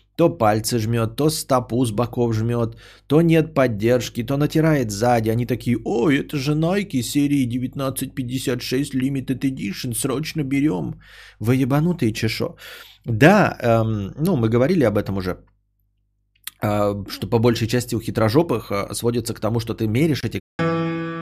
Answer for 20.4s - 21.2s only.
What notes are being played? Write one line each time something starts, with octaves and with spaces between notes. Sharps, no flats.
E3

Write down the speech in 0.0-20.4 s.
То пальцы жмет, то стопу с боков жмет, то нет поддержки, то натирает сзади. Они такие, ой, это же Nike серии 1956 Limited Edition, срочно берем. Вы ебанутые чешо. Да, эм, ну мы говорили об этом уже а, что по большей части у хитрожопых а, сводится к тому, что ты меришь эти